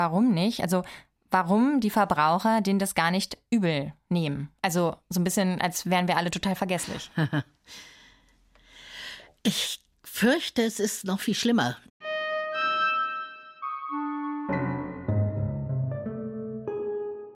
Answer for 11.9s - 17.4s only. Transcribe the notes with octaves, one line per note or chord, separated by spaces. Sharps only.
D#5
E6 G6
C#6 D#6
D4
F1 F#3 C#4 B6
G#2
C#2
C3
D5
A3
G#4